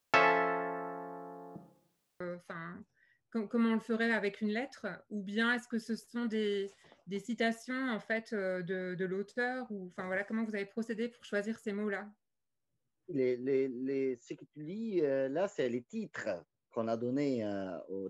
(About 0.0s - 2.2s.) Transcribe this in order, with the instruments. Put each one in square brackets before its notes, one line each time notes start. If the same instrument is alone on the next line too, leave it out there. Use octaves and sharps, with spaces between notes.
[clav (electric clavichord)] F3 C#4 A4 E5